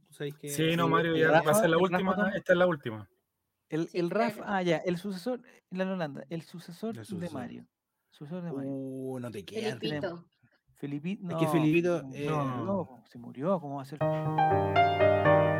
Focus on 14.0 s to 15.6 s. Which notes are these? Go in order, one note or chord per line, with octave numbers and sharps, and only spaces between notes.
D#3 D#5
D#3
G5
G2
G2 F5
G2 D#5
D#3 D5